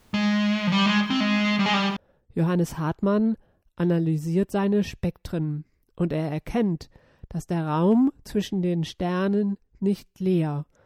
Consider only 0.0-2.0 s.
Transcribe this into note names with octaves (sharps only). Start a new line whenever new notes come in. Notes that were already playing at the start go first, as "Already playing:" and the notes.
G#3
F3
G3
G#3
C4
G#3
G3
G#3
G3